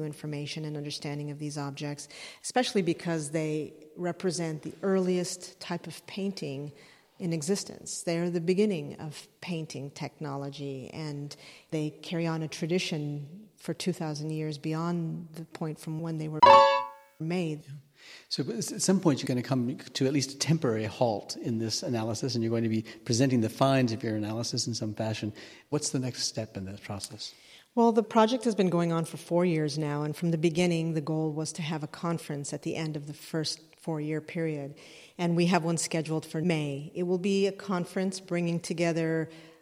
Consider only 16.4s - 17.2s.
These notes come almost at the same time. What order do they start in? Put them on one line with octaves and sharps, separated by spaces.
B5 C#5 A5 C#6